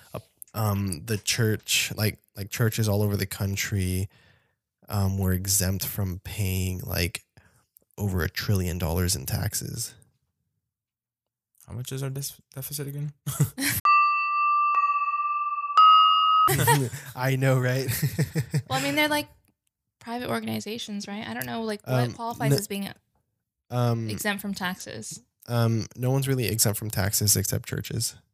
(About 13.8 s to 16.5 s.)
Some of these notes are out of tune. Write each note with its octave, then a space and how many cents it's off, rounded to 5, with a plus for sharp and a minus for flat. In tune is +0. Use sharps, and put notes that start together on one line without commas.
D6 +5
D6 -20
D#6 +30